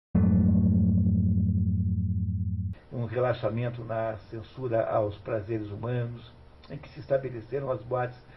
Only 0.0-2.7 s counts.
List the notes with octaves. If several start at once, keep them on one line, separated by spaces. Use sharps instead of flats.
F2 G#2 F#3 A3